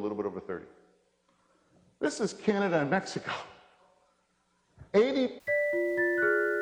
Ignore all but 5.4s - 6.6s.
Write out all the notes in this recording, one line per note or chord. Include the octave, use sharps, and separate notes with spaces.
D5 B6
F4
F4 A6
F#6
G#4 F6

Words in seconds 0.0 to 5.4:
little bit over 30. This is Canada and Mexico. 80,